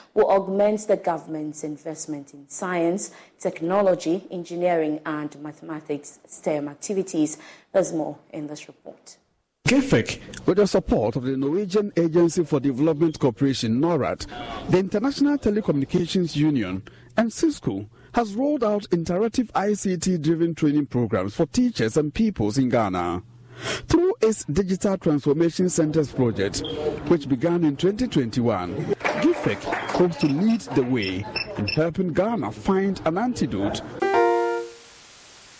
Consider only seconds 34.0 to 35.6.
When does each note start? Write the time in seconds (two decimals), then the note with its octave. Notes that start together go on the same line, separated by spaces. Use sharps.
34.02 G4
34.14 F4 A#4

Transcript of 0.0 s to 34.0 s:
will augment the government's investment in science, technology, engineering, and mathematics STEM activities. There's more in this report. GIFEC, with the support of the Norwegian Agency for Development Cooperation, NORAD, the International Telecommunications Union, and Cisco, has rolled out interactive ICT driven training programs for teachers and pupils in Ghana. Through its Digital Transformation Centers project, which began in 2021, GIFEC hopes to lead the way in helping Ghana find an antidote